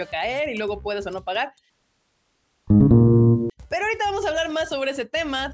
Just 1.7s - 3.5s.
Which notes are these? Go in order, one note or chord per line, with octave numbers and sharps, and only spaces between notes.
G#2
C#3
A#2